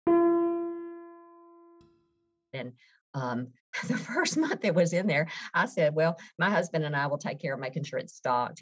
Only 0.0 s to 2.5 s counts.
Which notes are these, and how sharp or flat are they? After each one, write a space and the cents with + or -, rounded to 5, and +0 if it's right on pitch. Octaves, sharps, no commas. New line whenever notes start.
F4 -45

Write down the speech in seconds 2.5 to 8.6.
And um, the first month it was in there, I said, Well, my husband and I will take care of making sure it's stocked.